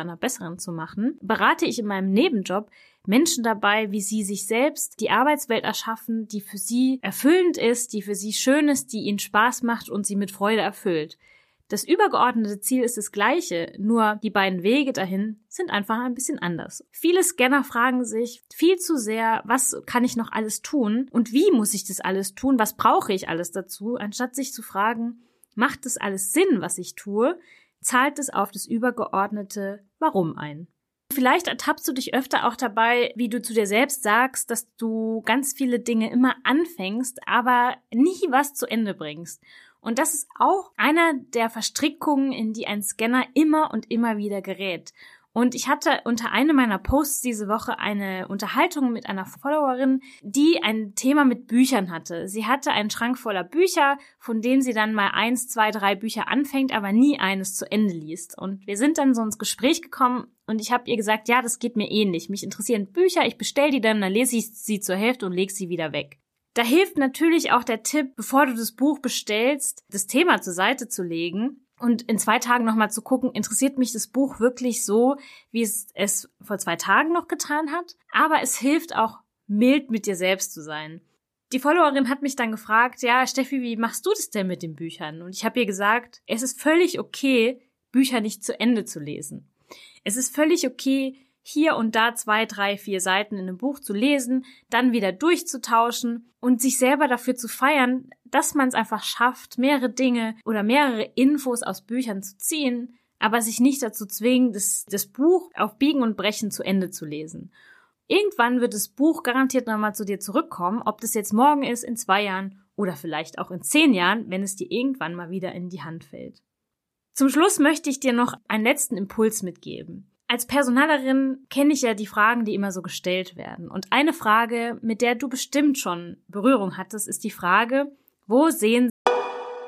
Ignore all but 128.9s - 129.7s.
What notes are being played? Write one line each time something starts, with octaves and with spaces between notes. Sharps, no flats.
B4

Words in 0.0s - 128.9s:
einer besseren zu machen, berate ich in meinem Nebenjob Menschen dabei, wie sie sich selbst die Arbeitswelt erschaffen, die für sie erfüllend ist, die für sie schön ist, die ihnen Spaß macht und sie mit Freude erfüllt. Das übergeordnete Ziel ist das gleiche, nur die beiden Wege dahin sind einfach ein bisschen anders. Viele Scanner fragen sich viel zu sehr, was kann ich noch alles tun und wie muss ich das alles tun, was brauche ich alles dazu, anstatt sich zu fragen, macht das alles Sinn, was ich tue, zahlt es auf das übergeordnete Warum ein. Vielleicht ertappst du dich öfter auch dabei, wie du zu dir selbst sagst, dass du ganz viele Dinge immer anfängst, aber nie was zu Ende bringst. Und das ist auch einer der Verstrickungen, in die ein Scanner immer und immer wieder gerät. Und ich hatte unter einem meiner Posts diese Woche eine Unterhaltung mit einer Followerin, die ein Thema mit Büchern hatte. Sie hatte einen Schrank voller Bücher, von denen sie dann mal eins, zwei, drei Bücher anfängt, aber nie eines zu Ende liest. Und wir sind dann so ins Gespräch gekommen und ich habe ihr gesagt, ja, das geht mir ähnlich. Mich interessieren Bücher, ich bestell die dann, dann lese ich sie zur Hälfte und leg sie wieder weg. Da hilft natürlich auch der Tipp, bevor du das Buch bestellst, das Thema zur Seite zu legen und in zwei Tagen nochmal zu gucken, interessiert mich das Buch wirklich so, wie es es vor zwei Tagen noch getan hat. Aber es hilft auch, mild mit dir selbst zu sein. Die Followerin hat mich dann gefragt, ja, Steffi, wie machst du das denn mit den Büchern? Und ich habe ihr gesagt, es ist völlig okay, Bücher nicht zu Ende zu lesen. Es ist völlig okay, hier und da zwei, drei, vier Seiten in einem Buch zu lesen, dann wieder durchzutauschen und sich selber dafür zu feiern, dass man es einfach schafft, mehrere Dinge oder mehrere Infos aus Büchern zu ziehen, aber sich nicht dazu zwingen, das, das Buch auf Biegen und Brechen zu Ende zu lesen. Irgendwann wird das Buch garantiert nochmal zu dir zurückkommen, ob das jetzt morgen ist, in zwei Jahren oder vielleicht auch in zehn Jahren, wenn es dir irgendwann mal wieder in die Hand fällt. Zum Schluss möchte ich dir noch einen letzten Impuls mitgeben. Als Personalerin kenne ich ja die Fragen, die immer so gestellt werden. Und eine Frage, mit der du bestimmt schon Berührung hattest, ist die Frage, wo sehen